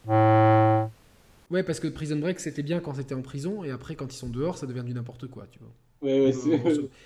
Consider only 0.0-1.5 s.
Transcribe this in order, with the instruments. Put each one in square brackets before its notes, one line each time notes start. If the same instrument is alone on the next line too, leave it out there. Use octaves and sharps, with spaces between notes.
[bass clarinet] A2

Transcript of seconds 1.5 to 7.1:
Ouais, parce que Prison Break c'était bien quand c'était en prison et après quand ils sont dehors, ça devient du n'importe quoi, tu vois. Ouais, ouais,